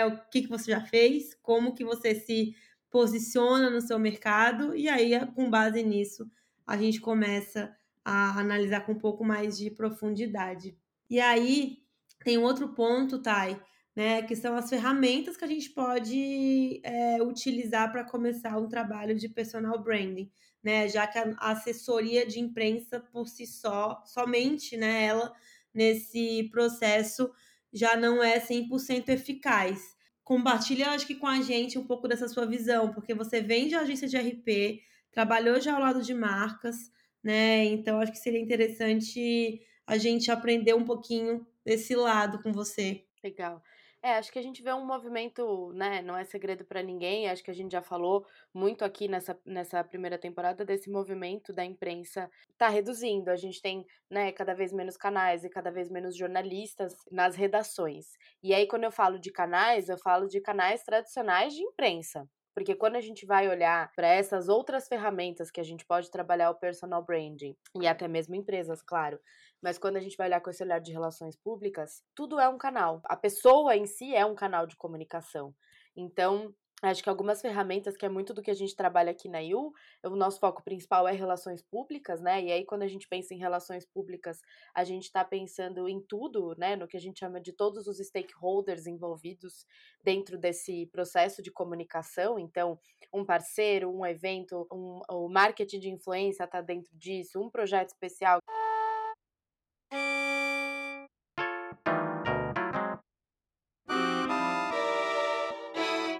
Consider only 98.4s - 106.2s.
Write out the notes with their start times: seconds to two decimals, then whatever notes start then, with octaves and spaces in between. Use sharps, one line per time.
98.51 A4
99.90 C#4 D6
101.38 F4 A4 C#5
101.86 D#3 E3 G3 A3 D#4 F4
102.25 D2 B2 A#4 A#5
102.56 F#3 A3 E4 F4
102.73 F#3 G#3 C4
103.89 F3 C4 D#4 F#4 G4 D6 F#6
104.29 G3 E4 F5 A5 D#6
104.70 A#4 D5 E5 D6
105.76 F#3 E4 A4 D#6